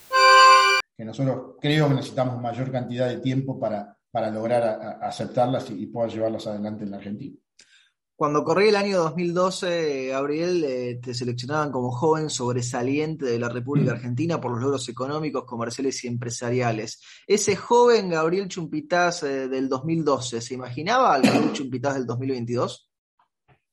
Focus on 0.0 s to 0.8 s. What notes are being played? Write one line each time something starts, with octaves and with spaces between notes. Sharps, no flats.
G4 C5 F#6 D7